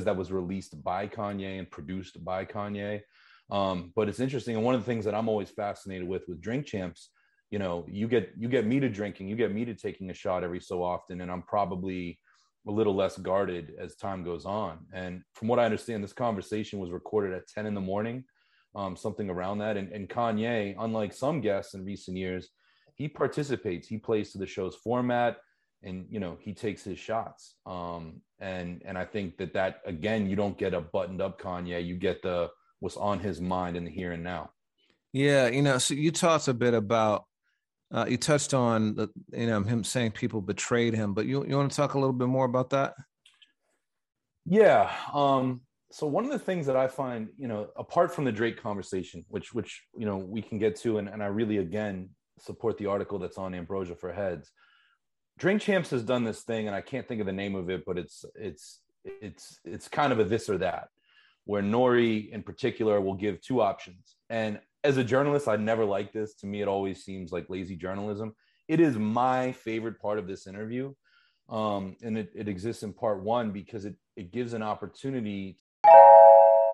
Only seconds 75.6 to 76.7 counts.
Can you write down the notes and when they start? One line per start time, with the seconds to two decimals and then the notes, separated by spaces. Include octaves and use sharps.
75.84 G#5
75.87 E5
75.91 A#5
75.94 C#5
75.97 F#5